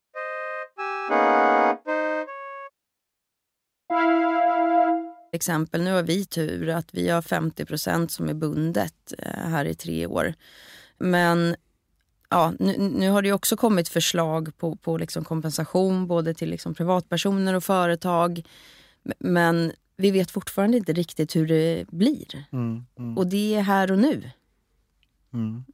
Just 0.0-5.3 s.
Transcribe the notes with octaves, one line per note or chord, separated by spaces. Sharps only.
C5 D#5
G4 G#5 E6
A#3 B3 C#4 D#4 G#4 F#5
D#4 C5
C#5
E4 F5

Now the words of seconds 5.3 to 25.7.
exempel. Nu har vi tur att vi har 50% som är bundet eh, här i tre år. Men ja, nu, nu har det ju också kommit förslag på, på liksom kompensation både till liksom privatpersoner och företag. Men vi vet fortfarande inte riktigt hur det blir. Mm, mm, Och det är här och nu. mm.